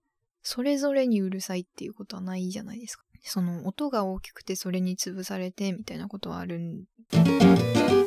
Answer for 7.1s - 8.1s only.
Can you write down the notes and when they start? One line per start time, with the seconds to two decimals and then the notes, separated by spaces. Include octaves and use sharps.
7.13 A#2 E3 A3
7.25 C#4 A#4
7.40 F#3 A#3 C#4 G4 A#4 F5
7.56 A#2 B4
7.75 A#3 D4 F4 A#4 B4 D#5
7.88 B3 G4 G#4